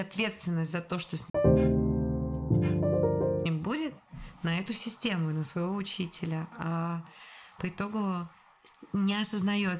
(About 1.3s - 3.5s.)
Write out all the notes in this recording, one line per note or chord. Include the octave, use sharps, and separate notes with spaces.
D5
D2 C3 D#3 C5
G2 D3 F3
D5
C5
A#4
C5